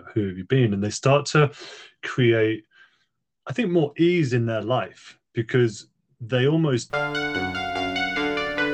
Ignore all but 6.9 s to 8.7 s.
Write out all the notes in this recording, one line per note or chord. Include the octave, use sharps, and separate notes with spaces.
D3 F5
F#5
F#2 F#5
F5
F#2 F5
F#5
D3 F5
D5
D3 B4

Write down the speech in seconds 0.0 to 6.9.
know who have you been and they start to create i think more ease in their life because they almost